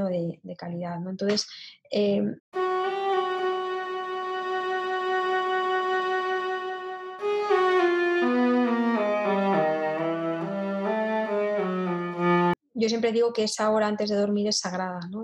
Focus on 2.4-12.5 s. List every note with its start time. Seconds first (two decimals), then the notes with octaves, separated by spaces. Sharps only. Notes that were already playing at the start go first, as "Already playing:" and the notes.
2.55 F#4
2.84 G4
3.13 F#4
3.42 F#4
7.21 G#4
7.51 F#4
7.79 F4
8.22 B3
8.67 A#3
8.96 G#3
9.25 G3
9.54 D#3
9.98 E3
10.41 G3
10.85 A3
11.29 G#3
11.58 F#3
11.86 F3
12.16 F3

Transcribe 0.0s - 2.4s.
de, calidad. ¿no? Entonces, eh,